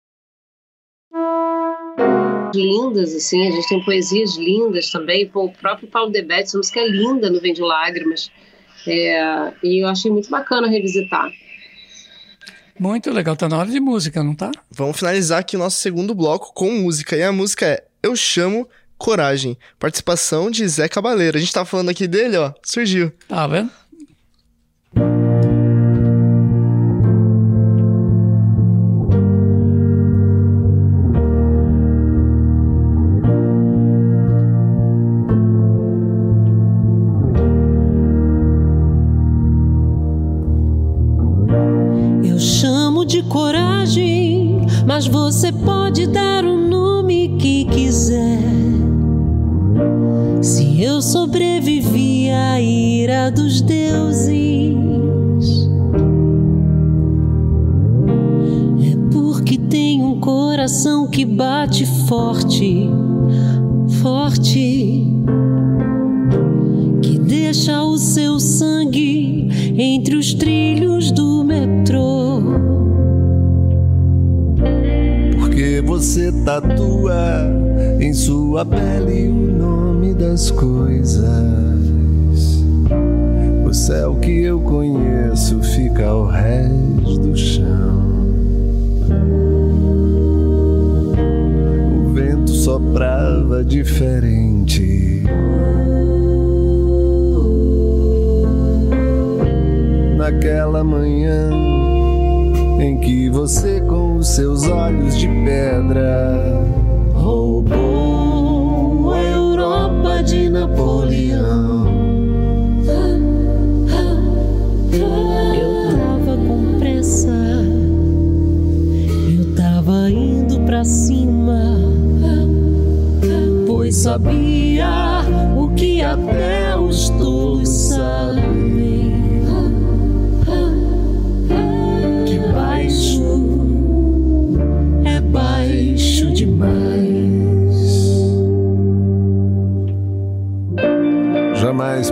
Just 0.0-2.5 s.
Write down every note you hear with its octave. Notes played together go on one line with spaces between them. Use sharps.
E4
C3 G#3 A#3 F#4